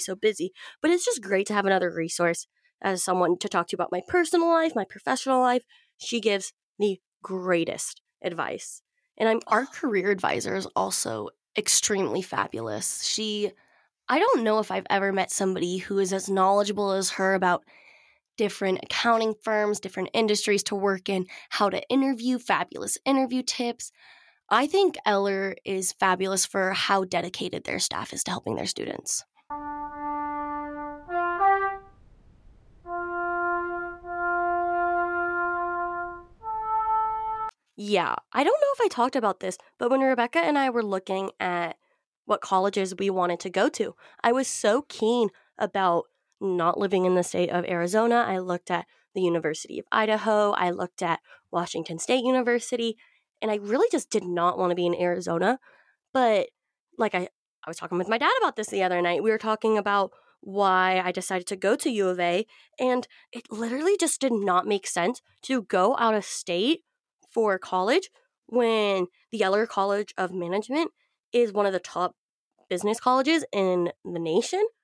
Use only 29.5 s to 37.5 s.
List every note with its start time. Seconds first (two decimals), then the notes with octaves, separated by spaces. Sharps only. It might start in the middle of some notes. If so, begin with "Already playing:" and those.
Already playing: D4
29.90 D4
31.09 F4
31.38 G4
32.87 F4
34.05 F4
36.43 A4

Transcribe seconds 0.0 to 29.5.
so busy. But it's just great to have another resource as someone to talk to about my personal life, my professional life. She gives the greatest advice. And I'm our career advisor is also extremely fabulous. She I don't know if I've ever met somebody who is as knowledgeable as her about different accounting firms, different industries to work in, how to interview, fabulous interview tips. I think Eller is fabulous for how dedicated their staff is to helping their students.